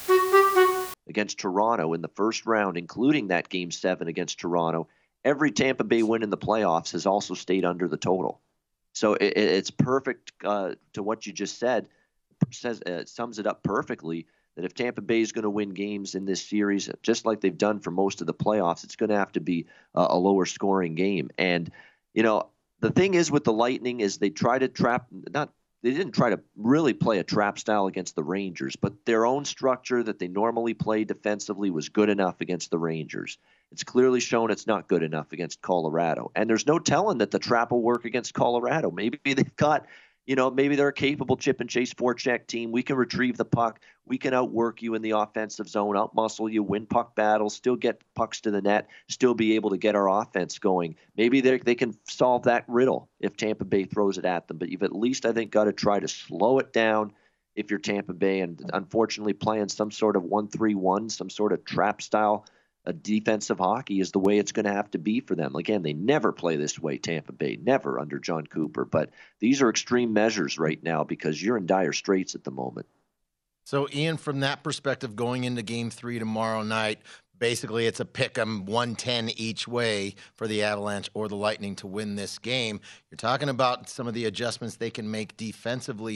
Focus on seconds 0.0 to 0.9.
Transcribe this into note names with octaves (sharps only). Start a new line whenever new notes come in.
F#4
G4
F#4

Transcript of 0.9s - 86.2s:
against Toronto in the first round, including that Game Seven against Toronto, every Tampa Bay win in the playoffs has also stayed under the total. So it, it's perfect uh, to what you just said. Says uh, sums it up perfectly that if Tampa Bay is going to win games in this series, just like they've done for most of the playoffs, it's going to have to be uh, a lower scoring game. And you know the thing is with the Lightning is they try to trap not they didn't try to really play a trap style against the Rangers, but their own structure that they normally play defensively was good enough against the Rangers. It's clearly shown it's not good enough against Colorado. And there's no telling that the trap will work against Colorado. Maybe they've got, you know, maybe they're a capable chip and chase forecheck team. We can retrieve the puck. We can outwork you in the offensive zone, outmuscle you, win puck battles, still get pucks to the net, still be able to get our offense going. Maybe they they can solve that riddle if Tampa Bay throws it at them. But you've at least, I think, got to try to slow it down if you're Tampa Bay and unfortunately playing some sort of 1 3 1, some sort of trap style a defensive hockey is the way it's going to have to be for them. Again, they never play this way, Tampa Bay, never under Jon Cooper. But these are extreme measures right now because you're in dire straits at the moment. So, Ian, from that perspective, going into game three tomorrow night, basically it's a pick 'em 110 each way for the Avalanche or the Lightning to win this game. You're talking about some of the adjustments they can make defensively